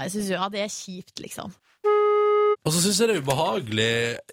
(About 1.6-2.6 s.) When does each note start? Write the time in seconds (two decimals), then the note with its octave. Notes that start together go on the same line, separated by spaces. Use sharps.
1.84 G#4